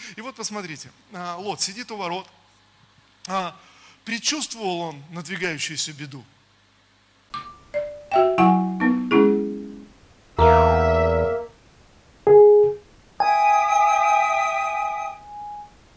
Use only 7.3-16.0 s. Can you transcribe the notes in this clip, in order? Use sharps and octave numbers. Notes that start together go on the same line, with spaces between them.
D6
D5
F#4 E5 G5
F#3 E4 F#5 G#5 C#6
B3 D#4
G#3 C#4 E4 G#4
E2 A#3 E5
G#4
E5 G5 G#5 D#6